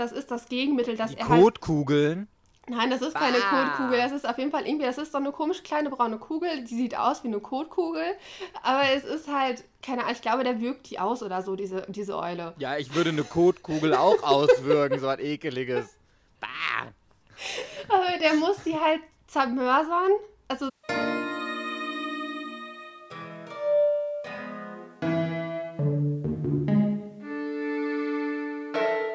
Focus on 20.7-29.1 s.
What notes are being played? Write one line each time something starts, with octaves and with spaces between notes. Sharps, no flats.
A#3 D4 D#4 F4 D#5
E3 G#3
A#4 D5
F3 G#3 B3
E3
D3
D#2
D2
G#3
D4 A4
A4 A#4 E5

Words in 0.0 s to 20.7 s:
Das ist das Gegenmittel, dass Die er halt. Kotkugeln? Nein, das ist keine Kotkugel. Das ist auf jeden Fall irgendwie, das ist so eine komisch kleine braune Kugel. Die sieht aus wie eine Kotkugel. Aber es ist halt, keine Ahnung, ich glaube, der wirkt die aus oder so, diese, diese Eule. Ja, ich würde eine Kotkugel auch auswürgen, so was ekeliges. Bah. Aber der muss die halt zermörsern. Also